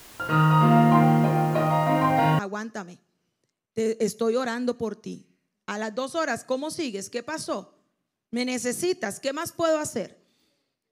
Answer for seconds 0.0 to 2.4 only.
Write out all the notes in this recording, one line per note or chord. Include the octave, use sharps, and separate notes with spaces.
F6
D#3 A#5 D#6
A#5 D#6
A#3 F4
F5 A#5
D#3 G5 C6
A#3 F4 D#5 G5
D#3 D#5 G5
F5 A#5
C4 D#4 F5 A#5
G5 C6
D#3 F5 A#5